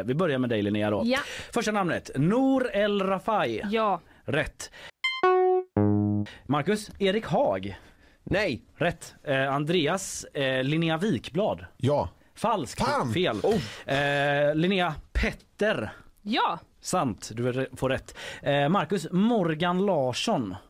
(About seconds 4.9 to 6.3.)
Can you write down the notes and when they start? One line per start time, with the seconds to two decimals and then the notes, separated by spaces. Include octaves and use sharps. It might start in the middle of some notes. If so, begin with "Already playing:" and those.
5.04 C6
5.23 F#4
5.76 G#2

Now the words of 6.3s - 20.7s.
Marcus, Erik Haag. Nej. Rätt. Eh, Andreas, eh, Linnea Wikblad. Ja. Falskt. Fan! Fel. Eh, Linnea Petter. Ja. Sant. Du får rätt. Eh, Marcus, Morgan Larsson.